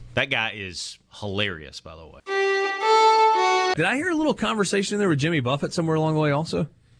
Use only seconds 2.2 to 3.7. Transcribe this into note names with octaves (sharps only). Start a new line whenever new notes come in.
G4
A4
F#4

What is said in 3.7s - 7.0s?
Did I hear a little conversation there with Jimmy Buffett somewhere along the way also?